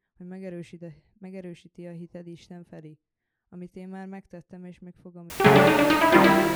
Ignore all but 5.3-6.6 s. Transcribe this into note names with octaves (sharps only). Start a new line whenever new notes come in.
G4
C#3 F#3 A3 G#4
D4
D#4
D4
D#4
E4
D#3 G3 C4 F4
E4